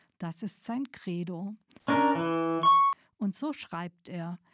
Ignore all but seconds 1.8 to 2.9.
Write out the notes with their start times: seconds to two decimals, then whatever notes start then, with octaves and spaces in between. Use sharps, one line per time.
1.88 C#4 D4 A#4
2.15 E3
2.63 C#6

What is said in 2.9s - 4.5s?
Und so schreibt er,